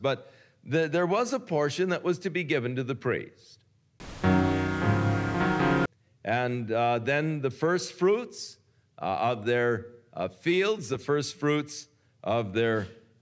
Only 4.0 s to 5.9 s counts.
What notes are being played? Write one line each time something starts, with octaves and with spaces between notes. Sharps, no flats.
F#2 D#3 F#3
G#2 C#3 F3
F3
D#3 F#3
C#3 F3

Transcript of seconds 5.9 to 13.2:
And uh, then the first fruits uh, of their uh, fields, the first fruits of their